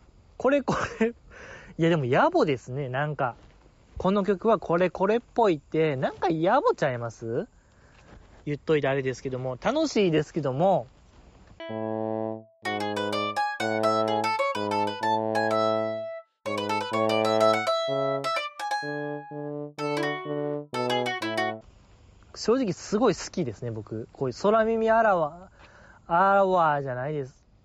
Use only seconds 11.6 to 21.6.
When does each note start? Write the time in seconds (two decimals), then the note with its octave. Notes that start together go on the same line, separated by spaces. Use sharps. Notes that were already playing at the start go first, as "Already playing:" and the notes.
Already playing: E4
11.70 A2
12.65 G#2 F#4
12.80 G#4
12.96 B4
13.13 D5
13.36 G#5
13.60 A2 F#5
13.83 E5
14.08 G#4
14.24 A4
14.39 C#5
14.55 G#2 B4
14.71 A4
14.87 B4
15.03 A2 A5
15.35 G#5
15.51 E5
16.46 G#2 C#5
16.58 B4
16.69 A4
16.81 B4
16.92 A2 C#5
17.09 D5
17.25 E5
17.41 E5
17.53 F#5
17.67 E5
17.88 C#3
18.24 E5
18.36 D5
18.59 G#5
18.71 G#5
18.83 D3
19.31 D3
19.78 D3 A4
19.97 E4
20.03 F#4
20.26 D3
20.73 B2 A4
20.90 G#4
21.06 F#4
21.21 A2 E4
21.37 F#4